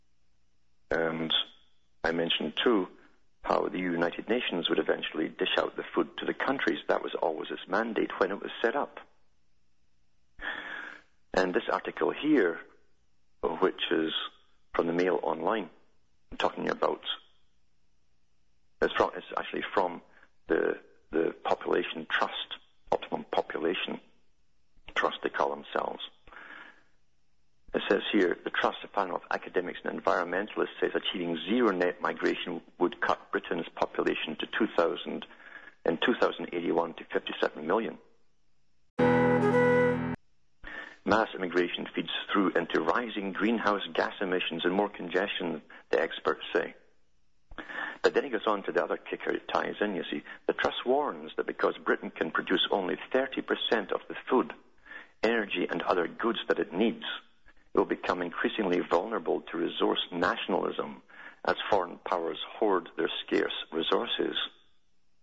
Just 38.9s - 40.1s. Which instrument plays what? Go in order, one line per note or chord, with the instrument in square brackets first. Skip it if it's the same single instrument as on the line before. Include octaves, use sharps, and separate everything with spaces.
[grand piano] E1 E2 B2 [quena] B4
[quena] G#4
B4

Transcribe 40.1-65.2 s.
Mass immigration feeds through into rising greenhouse gas emissions and more congestion, the experts say. But then he goes on to the other kicker it ties in, you see. The Trust warns that because Britain can produce only 30% of the food, energy and other goods that it needs, it will become increasingly vulnerable to resource nationalism as foreign powers hoard their scarce resources.